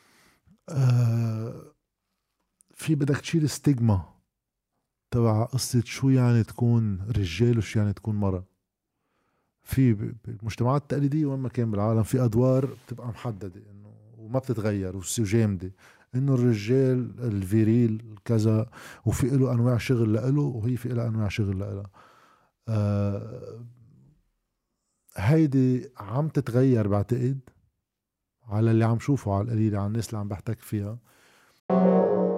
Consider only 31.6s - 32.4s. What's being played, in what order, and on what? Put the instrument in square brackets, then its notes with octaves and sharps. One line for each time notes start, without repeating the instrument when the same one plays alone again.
[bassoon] C3 [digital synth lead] F#3
[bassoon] A#2
G#2
A#2